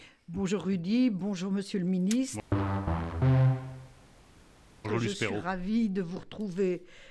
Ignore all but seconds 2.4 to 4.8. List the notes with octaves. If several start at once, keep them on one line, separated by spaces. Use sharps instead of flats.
G2
E2
C3